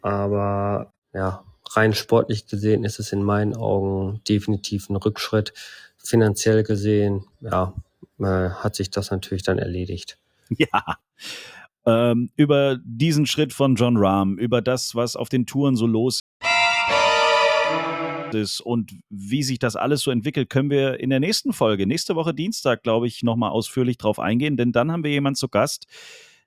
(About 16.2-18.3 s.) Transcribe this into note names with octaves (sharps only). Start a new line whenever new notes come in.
F5 A#5 B5 D6 E6
A#4 D5 D#5 A5 B5 D6
D3 E3